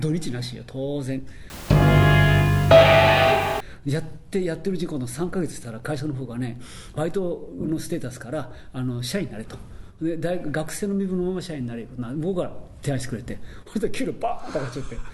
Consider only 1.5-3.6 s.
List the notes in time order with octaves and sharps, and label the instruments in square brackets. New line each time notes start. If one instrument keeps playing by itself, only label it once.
[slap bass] G1 F#2 [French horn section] E3 F4 G#4
[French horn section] B2 [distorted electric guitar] G4 G#4 [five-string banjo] E5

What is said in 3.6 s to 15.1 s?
やってやってる時間の3か月したら会社の方がね バイトのステータスからあの社員になれと。で大学生の身分のまま社員になれるな僕が提案してくれてそれで給料バーンと上がっちゃって